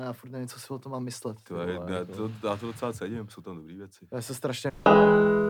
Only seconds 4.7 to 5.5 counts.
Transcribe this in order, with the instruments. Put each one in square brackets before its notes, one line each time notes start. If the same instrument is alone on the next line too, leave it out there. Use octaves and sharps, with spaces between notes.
[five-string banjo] E3 G#3